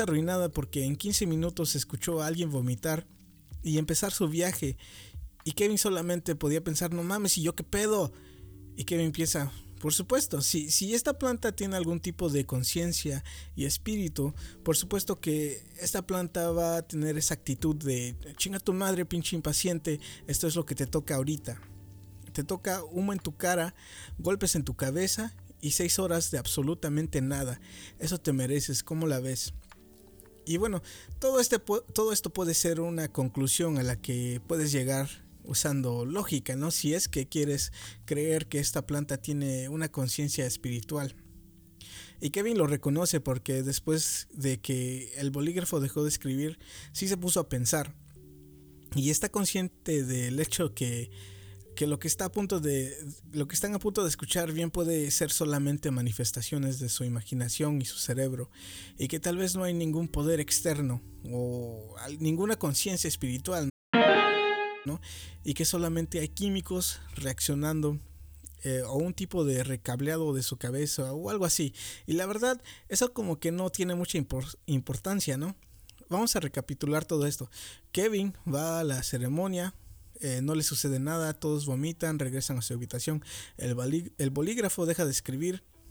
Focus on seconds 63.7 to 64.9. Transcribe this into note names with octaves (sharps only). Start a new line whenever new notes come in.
A#3
D#5
G4
G#4